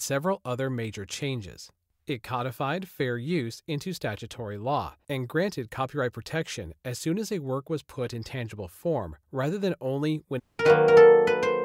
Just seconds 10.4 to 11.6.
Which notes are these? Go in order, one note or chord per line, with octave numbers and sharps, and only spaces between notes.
A#4
D#3 F#3 A#3 B4
A#4
A4
B4
C5